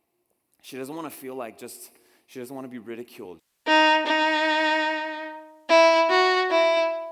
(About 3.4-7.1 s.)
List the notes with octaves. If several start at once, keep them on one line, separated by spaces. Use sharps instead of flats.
D#4
D#4
E4
F#4
E4